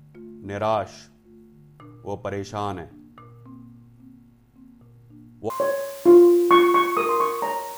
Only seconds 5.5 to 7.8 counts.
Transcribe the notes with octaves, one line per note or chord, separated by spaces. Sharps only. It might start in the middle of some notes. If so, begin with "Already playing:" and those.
Already playing: C6
C#5
F4
F4 C#6
C#6
A#4 D#6
C6
C#6
C#5 A#5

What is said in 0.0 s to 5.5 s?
निराश, वो परेशान है। वो